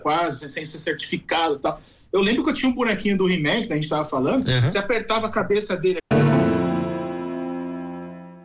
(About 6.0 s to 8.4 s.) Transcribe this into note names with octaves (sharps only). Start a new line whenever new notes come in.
A2 D3 A3 A#3
F2 E4